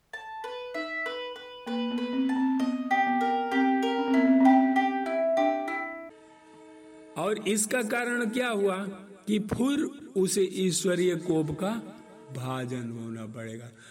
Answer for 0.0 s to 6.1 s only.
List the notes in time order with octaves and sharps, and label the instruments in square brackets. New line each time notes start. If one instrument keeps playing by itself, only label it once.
[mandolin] A5
B4
[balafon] D#4 [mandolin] E5
[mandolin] B4
B4
[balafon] A#3 [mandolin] B4
[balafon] B3
[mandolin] B4
[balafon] C4
[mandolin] A5
[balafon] C4
[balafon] B3 [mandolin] D#5
[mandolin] G4
[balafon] B3
[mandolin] A#4
[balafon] C4 [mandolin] G4
[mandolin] A#4
[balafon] C#4
C4
[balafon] B3 [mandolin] E4
[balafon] C4
C4
[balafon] C#4 [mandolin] G4
[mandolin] G4
E4
[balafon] D4 [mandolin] G4
[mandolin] E4